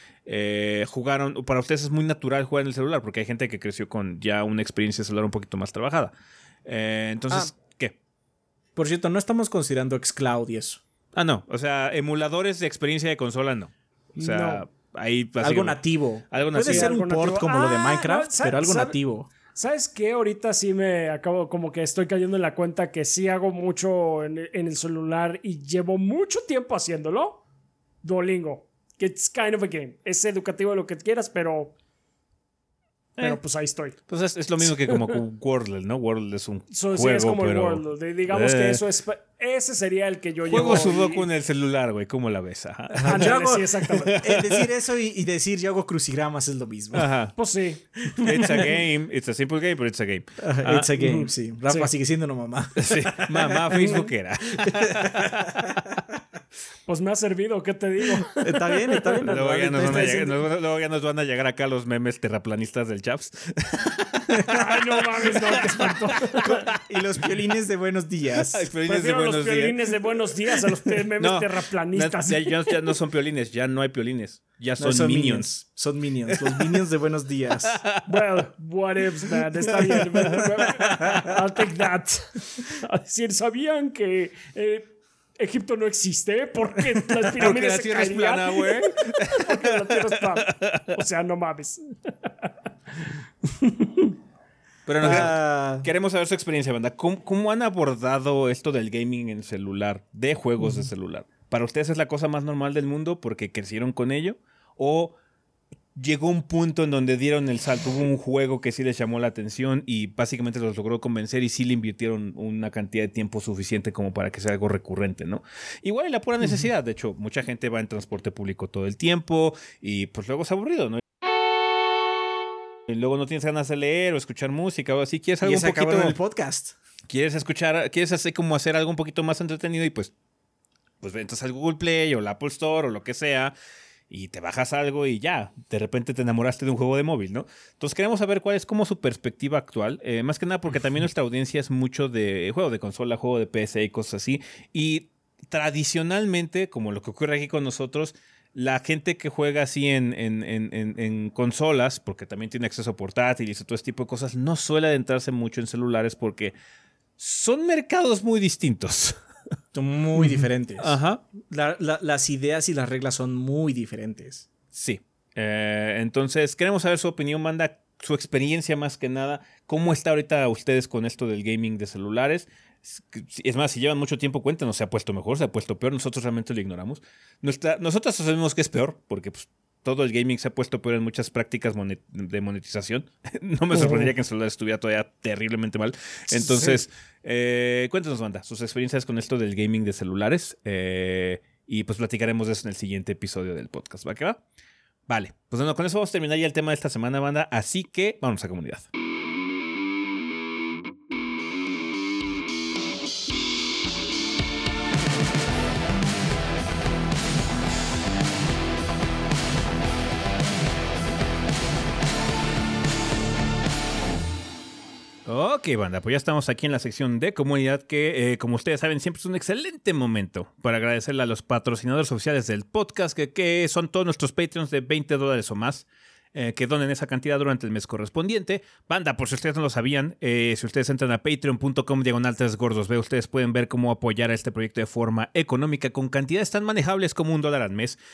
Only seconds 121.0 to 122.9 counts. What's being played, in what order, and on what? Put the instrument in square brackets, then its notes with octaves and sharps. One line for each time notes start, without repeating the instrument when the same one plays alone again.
[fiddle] F#4 A4